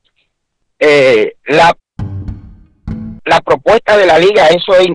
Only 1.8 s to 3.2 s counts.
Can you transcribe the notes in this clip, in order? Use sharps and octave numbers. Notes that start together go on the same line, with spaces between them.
G2
D#4
E3 A3